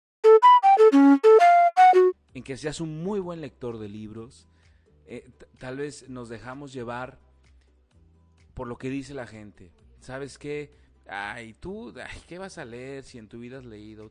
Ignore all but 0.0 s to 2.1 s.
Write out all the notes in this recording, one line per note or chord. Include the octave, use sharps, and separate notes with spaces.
A4
B5
G5
A4
C#4
A4
F5
F#5
F#4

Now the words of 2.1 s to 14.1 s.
en que seas un muy buen lector de libros. tal vez nos dejamos llevar por lo que dice la gente. ¿Sabes qué? Ay, tú, ay, ¿qué vas a leer si en tu vida has leído?